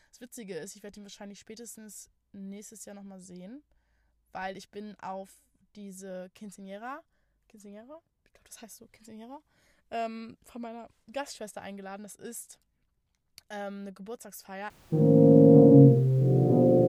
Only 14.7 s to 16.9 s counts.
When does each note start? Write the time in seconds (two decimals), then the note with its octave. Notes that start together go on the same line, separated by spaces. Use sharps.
14.92 A2 D#3 F3 A#3 C#4
15.54 D3
15.70 C#3
15.86 C3
16.16 D#2 D3 F3
16.49 B2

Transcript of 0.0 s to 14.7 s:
Das Witzige ist, ich werde ihn wahrscheinlich spätestens nächstes Jahr nochmal sehen, weil ich bin auf diese Quinceañera, Quinceañera? ich glaube, das heißt so, Quinceañera, ähm, von meiner Gastschwester eingeladen. Das ist ähm, eine Geburtstagsfeier.